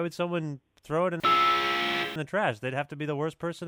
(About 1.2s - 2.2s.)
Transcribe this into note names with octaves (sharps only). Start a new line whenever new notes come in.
F4 G#4 E6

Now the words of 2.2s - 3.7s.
the trash? They'd have to be the worst person